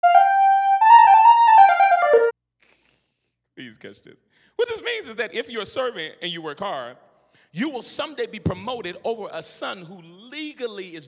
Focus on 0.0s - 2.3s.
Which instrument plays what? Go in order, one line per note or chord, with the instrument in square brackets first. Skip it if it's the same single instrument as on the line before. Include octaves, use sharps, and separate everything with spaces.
[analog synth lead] F5
G5
A5
A#5
A5
G5
A5
A#5
A#5
A5
G5
F5
G5
F5
D5
A#4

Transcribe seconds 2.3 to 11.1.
Please catch this. What this means is that if you're a servant and you work hard, you will someday be promoted over a son who legally is